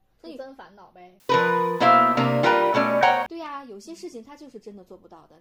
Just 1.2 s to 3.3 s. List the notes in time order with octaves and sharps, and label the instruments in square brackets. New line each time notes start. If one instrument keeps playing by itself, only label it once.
[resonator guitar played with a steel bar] F3 A#4 B4
B2 A#3 E4 C5 E5 F5
C3 A#3 D4
G3 F4 A#4 B4 G5 A#5
B2 A3 C#4 D5
C5 C#5 F#5 G5 A#5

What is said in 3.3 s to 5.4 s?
对呀、有些事情它就是真的做不到的。